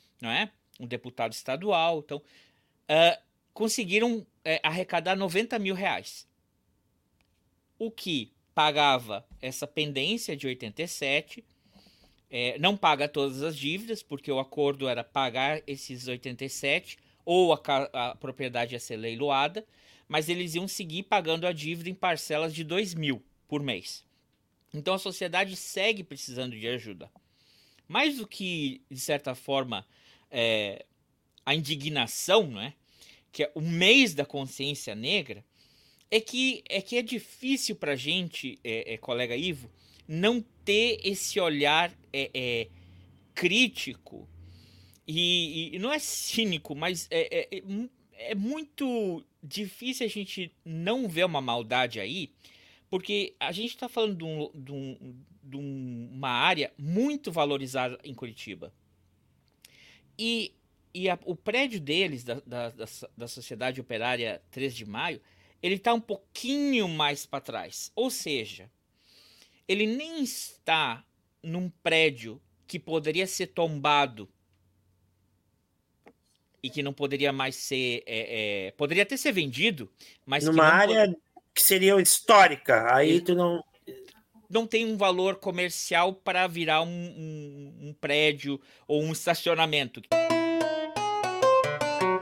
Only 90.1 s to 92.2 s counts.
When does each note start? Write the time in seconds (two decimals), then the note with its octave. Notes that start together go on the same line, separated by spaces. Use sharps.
90.12 E4
90.30 E4
90.61 D#4
90.96 G#4
91.23 F#4
91.42 C5
91.64 D3
91.81 D4
92.01 F#3